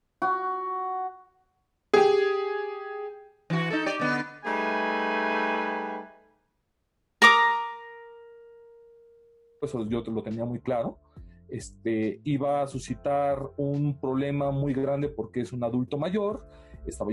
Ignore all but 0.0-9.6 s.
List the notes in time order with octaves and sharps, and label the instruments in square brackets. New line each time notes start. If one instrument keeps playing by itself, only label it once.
[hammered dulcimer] F#4
[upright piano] G4 G#4
[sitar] E3 F#4
D#4 A4
G4 D5 D#5
D3 B3
[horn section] G3 A3 D#4 G#4 B4 G#5
[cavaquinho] A#4 A#5 D6 D#6